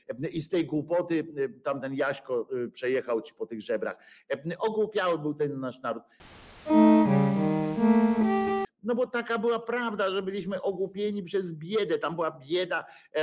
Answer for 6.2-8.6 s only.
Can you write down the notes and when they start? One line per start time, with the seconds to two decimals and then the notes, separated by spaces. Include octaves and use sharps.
6.68 A3 D#4
7.08 C#3 G3
7.38 D#3
7.77 A3 A#3
8.25 G4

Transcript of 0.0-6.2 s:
I z tej głupoty tamten Jaśko przejechał ci po tych żebrach. Ogłupiały był ten nasz naród.